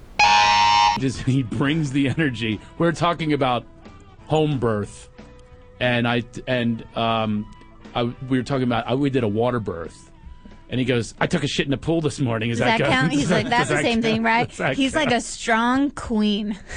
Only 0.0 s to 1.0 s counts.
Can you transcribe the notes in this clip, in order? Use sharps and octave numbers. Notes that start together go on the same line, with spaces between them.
G#5 A#5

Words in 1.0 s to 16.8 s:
just he brings the energy. We're talking about home birth, and I and um, I, we were talking about I, we did a water birth, and he goes, "I took a shit in the pool this morning." Is Does that good?" count? He's like, that's the that same thing, right? That He's like a strong queen.